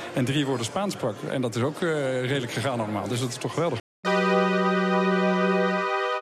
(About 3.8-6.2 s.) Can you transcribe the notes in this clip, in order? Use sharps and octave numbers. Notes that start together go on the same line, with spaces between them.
F#3 G4 B4 D#5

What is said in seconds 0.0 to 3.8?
En drie woorden Spaans sprak. En dat is ook eh, redelijk gegaan allemaal. Dus dat is toch geweldig.